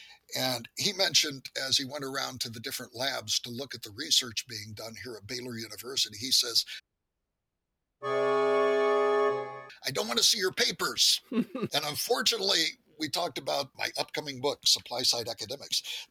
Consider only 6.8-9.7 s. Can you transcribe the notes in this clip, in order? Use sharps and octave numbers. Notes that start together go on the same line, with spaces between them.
C3 G#4 D5 C#6